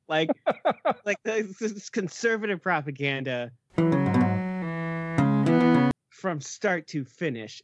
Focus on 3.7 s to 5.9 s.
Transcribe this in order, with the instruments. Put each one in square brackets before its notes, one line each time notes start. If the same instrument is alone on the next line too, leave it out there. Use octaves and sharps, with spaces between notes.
[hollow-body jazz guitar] E3 [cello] F#3
[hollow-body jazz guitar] C#3
G#2
B2
G#2
[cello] E3
[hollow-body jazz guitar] C#3 [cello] G#3
[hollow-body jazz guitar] E3 [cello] B3
[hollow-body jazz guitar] E3
C#3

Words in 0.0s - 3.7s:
Like, like this, this conservative propaganda